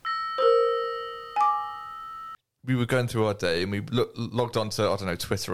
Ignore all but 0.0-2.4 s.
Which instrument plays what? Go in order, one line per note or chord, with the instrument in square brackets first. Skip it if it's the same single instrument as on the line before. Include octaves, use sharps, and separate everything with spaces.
[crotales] E6 A#6
[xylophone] A#4 C5 [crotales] D#6 E6
[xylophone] G#5 D6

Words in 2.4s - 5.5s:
we were going through our day and we look, logged onto I don't know Twitter